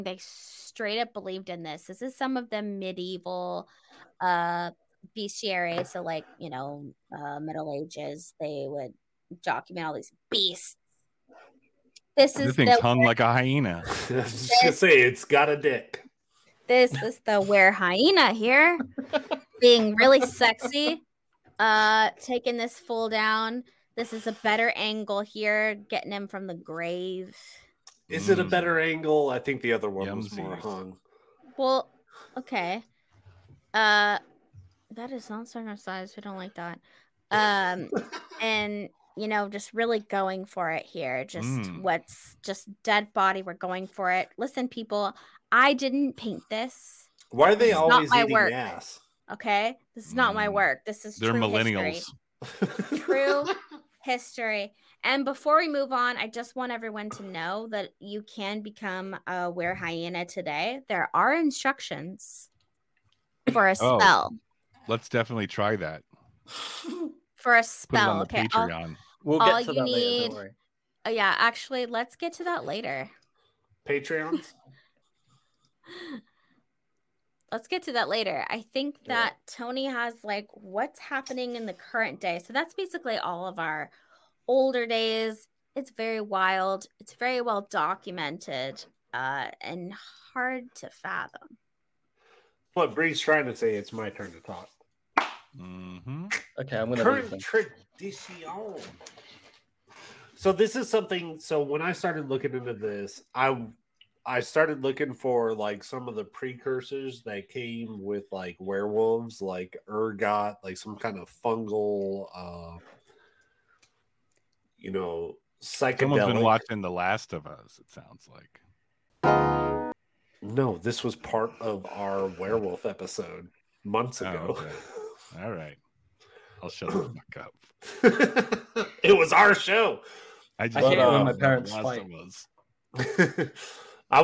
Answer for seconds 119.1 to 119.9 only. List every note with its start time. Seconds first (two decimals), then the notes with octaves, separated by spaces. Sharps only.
119.23 D2 F3 B3 D#4 F4 G#4 D#5 G#5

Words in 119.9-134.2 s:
No, this was part of our werewolf episode months Oh, ago. okay. All right. I'll shut the fuck up. it was our show. I just I hate it when love my The parents Last fight. of Us.